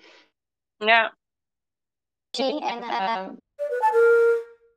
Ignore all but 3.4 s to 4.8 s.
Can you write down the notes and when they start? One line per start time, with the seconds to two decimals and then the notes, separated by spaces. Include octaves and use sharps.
3.59 D5
3.71 B4
3.82 A5
3.93 A#4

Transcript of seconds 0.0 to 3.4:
Ja. En, uh,